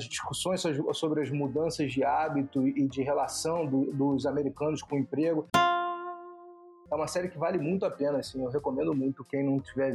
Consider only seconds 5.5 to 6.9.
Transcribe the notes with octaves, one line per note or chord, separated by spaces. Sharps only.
F4